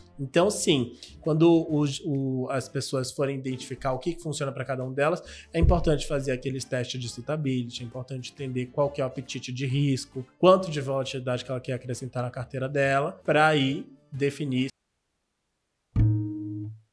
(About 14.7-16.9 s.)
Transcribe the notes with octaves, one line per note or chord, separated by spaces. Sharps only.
A2 D#4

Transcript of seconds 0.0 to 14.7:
Então, sim, quando o, as pessoas forem identificar o que, que funciona para cada um delas, é importante fazer aqueles testes de suitability, é importante entender qual que é o apetite de risco, quanto de volatilidade que ela quer acrescentar na carteira dela, para aí definir